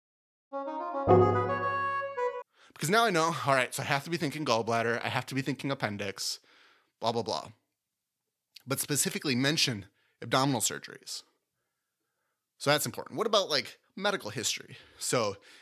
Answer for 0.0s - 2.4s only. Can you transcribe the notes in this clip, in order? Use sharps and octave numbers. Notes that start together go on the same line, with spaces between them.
C#4
D#4
F4
C#4
G#2 F3 B3 F#4 G#4
G#4
B4
C#5
C#5
B4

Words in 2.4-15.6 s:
Because now I know, all right, so I have to be thinking gallbladder, I have to be thinking appendix, blah, blah, blah. But specifically mention abdominal surgeries. So that's important. What about like medical history? So,